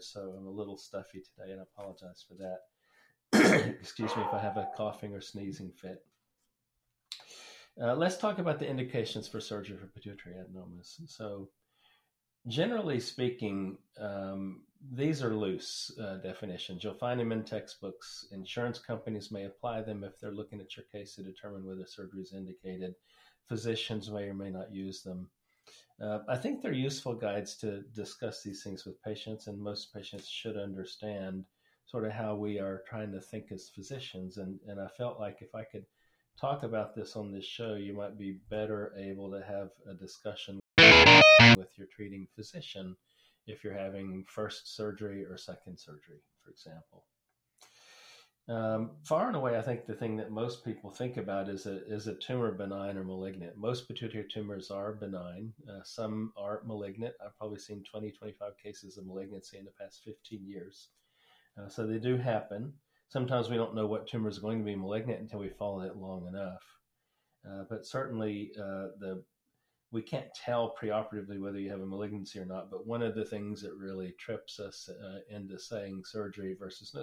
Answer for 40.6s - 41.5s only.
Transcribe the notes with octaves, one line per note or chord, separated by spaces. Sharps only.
E3 A3
G#4 B4
D4 A#4
D#5
A#2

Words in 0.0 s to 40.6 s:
So I'm a little stuffy today, and I apologize for that. Excuse me if I have a coughing or sneezing fit. Uh, let's talk about the indications for surgery for pituitary adenomas. So, generally speaking, um, these are loose uh, definitions. You'll find them in textbooks. Insurance companies may apply them if they're looking at your case to determine whether surgery is indicated. physicians may or may not use them. Uh, I think they're useful guides to discuss these things with patients, and most patients should understand sort of how we are trying to think as physicians. And, and I felt like if I could talk about this on this show, you might be better able to have a discussion